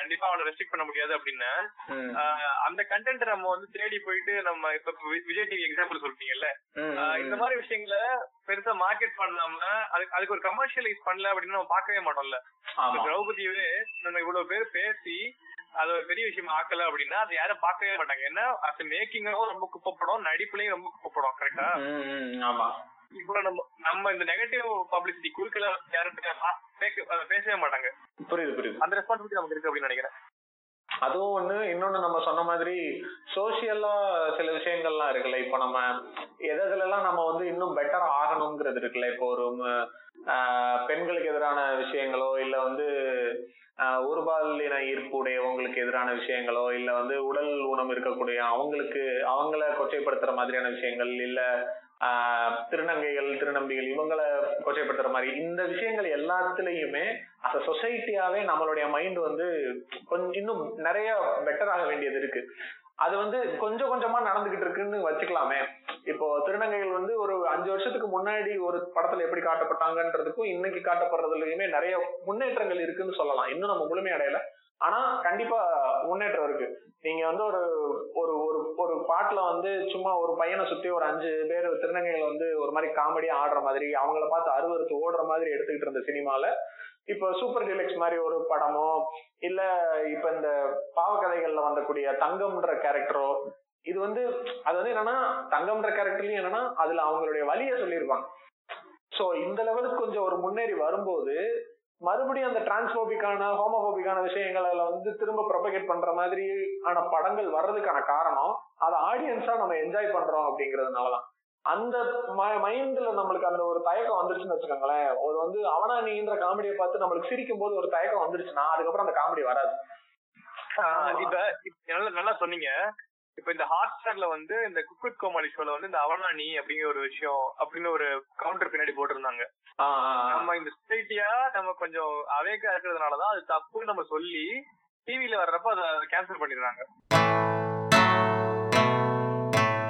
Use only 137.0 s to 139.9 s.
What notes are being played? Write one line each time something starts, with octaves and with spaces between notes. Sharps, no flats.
A2 E3 A3
A2 F#3 A3 A4
B2 A3
A2 A3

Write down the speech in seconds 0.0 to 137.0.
கண்டிப்பா அவனை ரெஸ்ட்ரிக்ட் பண்ண முடியாது அப்படின்னு அந்த கண்டென்ட் நம்ம வந்து தேடி போயிட்டு நம்ம இப்ப விஜய் டிவி எக்ஸாம்பிள் சொல்றீங்கல்ல? இந்த மாதிரி விஷயங்களை பெருசா மார்க்கெட் பண்ணாம அதுக்கு அதுக்கு ஒரு கமர்ஷியலைஸ் பண்ணல அப்படின்னு நம்ம பார்க்கவே மாட்டோம்ல? திரௌபதியவே நம்ம இவ்வளவு பேர் பேசி அது ஒரு பெரிய விஷயம் ஆக்கல அப்படின்னா அது யாரும் பார்க்கவே மாட்டாங்க. ஏன்னா அது மேக்கிங்கும் ரொம்ப குப்பப்படும் நடிப்புலயும் ரொம்ப குப்பப்படும். கரெக்டா ஆமா. இப்போ நம்ம நம்ம இந்த நெகட்டிவ் பப்ளிசிட்டி குறுக்கல யாரும் பேசவே மாட்டாங்க. புரியுது புரியுது. அந்த ரெஸ்பான்சிபிலிட்டி நமக்கு இருக்கு அப்படின்னு நினைக்கிறேன். அதுவும் ஒண்ணு இன்னொன்னு நம்ம சொன்ன மாதிரி சோசியலா சில விஷயங்கள்லாம் இருக்குல்ல இப்போ நம்ம எதுல எல்லாம் நம்ம வந்து இன்னும் பெட்டர் ஆகணுங்கிறது இருக்குல்ல இப்போ ஒரு பெண்களுக்கு எதிரான விஷயங்களோ இல்ல வந்து ஆஹ் ஒருபாலின ஈர்ப்பு உடையவங்களுக்கு எதிரான விஷயங்களோ இல்ல வந்து உடல் ஊனம் இருக்கக்கூடிய அவங்களுக்கு அவங்கள கொச்சைப்படுத்துற மாதிரியான விஷயங்கள் இல்ல திருநங்கைகள் திருநம்பிகள் இவங்கள கொச்சைப்படுத்துற மாதிரி இந்த விஷயங்கள் எல்லாத்துலயுமே அஸ் அ சொசைட்டியாவே நம்மளுடைய மைண்ட் வந்து கொஞ்சம் இன்னும் நிறைய பெட்டர் ஆக வேண்டியது இருக்கு. அது வந்து கொஞ்சம் கொஞ்சமா நடந்துகிட்டு இருக்குன்னு வச்சுக்கலாமே. இப்போ திருநங்கைகள் வந்து ஒரு அஞ்சு வருஷத்துக்கு முன்னாடி ஒரு படத்துல எப்படி காட்டப்பட்டாங்கன்றதுக்கும் இன்னைக்கு காட்டப்படுறதுலயுமே நிறைய முன்னேற்றங்கள் இருக்குன்னு சொல்லலாம். இன்னும் நம்ம முழுமையடையல. ஆனா கண்டிப்பா முன்னேற்றம் இருக்கு. நீங்க வந்து ஒரு ஒரு ஒரு ஒரு பாட்டுல வந்து சும்மா ஒரு பையனை சுத்தி ஒரு அஞ்சு பேர் திருநங்கைகள் வந்து ஒரு மாதிரி காமெடியா ஆடுற மாதிரி அவங்கள பார்த்து அருவருத்து ஓடுற மாதிரி எடுத்துக்கிட்டு இருந்த சினிமால இப்போ சூப்பர் டிலக்ஸ் மாதிரி ஒரு படமோ இல்ல இப்ப இந்த பாவக்கதைகள்ல வந்தக்கூடிய தங்கம்ன்ற கேரக்டரோ இது வந்து அது வந்து என்னன்னா தங்கம்ன்ற கேரக்டர்லயும் என்னன்னா அதுல அவங்களுடைய வழிய சொல்லியிருப்பாங்க சோ இந்த லெவலுக்கு கொஞ்சம் ஒரு முன்னேறி வரும்போது மறுபடியும் அந்த டிரான்ஸ்போபிக்கான ஹோமோபோபிக்கான விஷயங்களை வந்து திரும்ப ப்ரொபகேட் பண்ற மாதிரி ஆன படங்கள் வர்றதுக்கான காரணம் அதை ஆடியன்ஸா நம்ம என்ஜாய் பண்றோம் அப்படிங்கறதுனாலதான். அந்த மைண்ட்ல நம்மளுக்கு அந்த ஒரு தயக்கம் வந்துருச்சுன்னு வச்சுக்கோங்களேன். ஒரு வந்து அவனா நீன்ற காமெடியை பார்த்து நம்மளுக்கு சிரிக்கும் போது ஒரு தயக்கம் வந்துருச்சுன்னா அதுக்கப்புறம் அந்த காமெடி வராது. ஆஹ் இப்ப நல்லா சொன்னீங்க. இப்ப இந்த ஹாட் ஸ்டார்ல வந்து இந்த குக்குத் கோமாளி ஷோல வந்து இந்த அவனானி அப்படிங்கிற ஒரு விஷயம் அப்படின்னு ஒரு கவுண்டர் பின்னாடி போட்டிருந்தாங்க. நம்ம இந்த சொசைட்டியா நம்ம கொஞ்சம் அவேக்கா இருக்கிறதுனாலதான் அது தப்புன்னு நம்ம சொல்லி டிவில வர்றப்ப அதை கேன்சல் பண்ணிடுறாங்க.